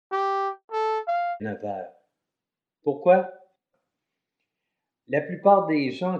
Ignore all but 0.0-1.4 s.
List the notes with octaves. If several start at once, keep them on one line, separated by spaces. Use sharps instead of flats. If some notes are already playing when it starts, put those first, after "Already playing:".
G4
A4
F5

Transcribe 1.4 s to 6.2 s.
9 heures. Pourquoi? La plupart des gens